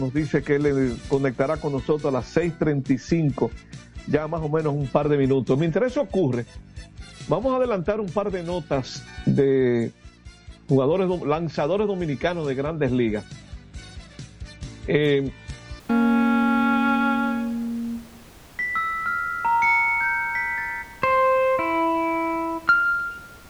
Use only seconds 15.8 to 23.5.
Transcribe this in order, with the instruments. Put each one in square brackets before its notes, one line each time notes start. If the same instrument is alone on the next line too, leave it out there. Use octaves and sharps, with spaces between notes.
[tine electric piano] A#3 [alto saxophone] C#4
[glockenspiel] B6
E6
F6
A#5
C#7
G6
B6
A6
[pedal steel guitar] C5
E4
F6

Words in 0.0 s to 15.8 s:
Nos dice que él conectará con nosotros a las 6:35, ya más o menos un par de minutos. Mientras eso ocurre, vamos a adelantar un par de notas de jugadores, lanzadores dominicanos de grandes ligas. Eh,